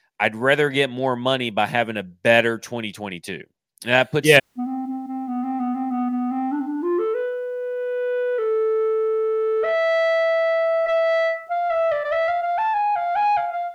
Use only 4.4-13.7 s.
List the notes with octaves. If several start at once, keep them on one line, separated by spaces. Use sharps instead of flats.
B3
C4
C4
C4
B3
C4
B3
C4
B3
B3
C4
D4
C4
D4
F4
A4
B4
A4
E5
E5
F5
E5
D5
D5
E5
F5
F5
A5
G#5
F5
G#5
F5
F5